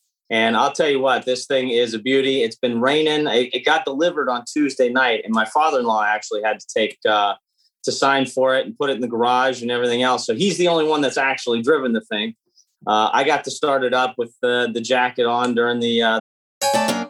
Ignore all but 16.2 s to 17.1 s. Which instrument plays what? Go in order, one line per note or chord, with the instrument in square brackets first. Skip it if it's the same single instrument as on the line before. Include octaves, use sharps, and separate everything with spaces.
[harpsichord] C#5 G5 G#5
[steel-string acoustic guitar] A3 D5 A5
F#2 A#3 D4